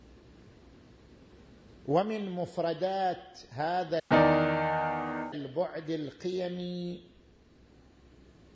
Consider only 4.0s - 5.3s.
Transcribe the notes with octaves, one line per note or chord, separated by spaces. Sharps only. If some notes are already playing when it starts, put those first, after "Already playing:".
E2 D#3 D#4 D5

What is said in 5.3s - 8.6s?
البعد القيمي